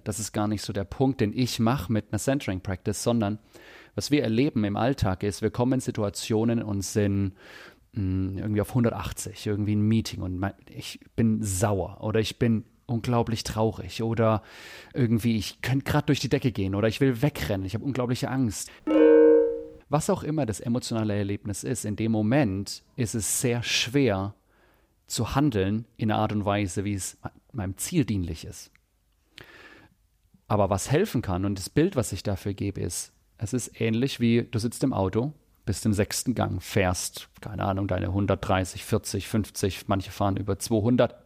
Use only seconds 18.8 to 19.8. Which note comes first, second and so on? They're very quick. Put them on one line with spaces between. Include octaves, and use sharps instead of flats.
D#4 C5 C#5 A#4